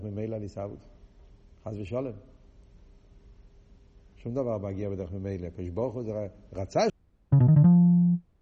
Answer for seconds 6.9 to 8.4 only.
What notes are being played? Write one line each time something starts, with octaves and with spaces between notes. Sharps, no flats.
C#3
B2
D#3
D3
F3